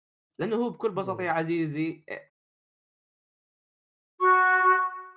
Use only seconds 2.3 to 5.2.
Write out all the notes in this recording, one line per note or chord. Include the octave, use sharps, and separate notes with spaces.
F#4 C#6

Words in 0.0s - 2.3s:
لأنه هو بكل بساطة يا عزيزي